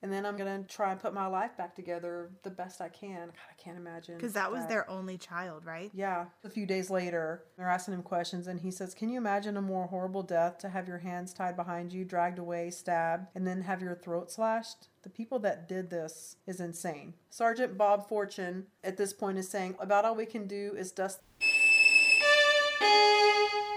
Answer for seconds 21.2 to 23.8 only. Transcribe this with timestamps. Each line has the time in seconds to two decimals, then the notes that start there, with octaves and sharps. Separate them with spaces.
21.42 E7
22.23 D5
22.81 G#4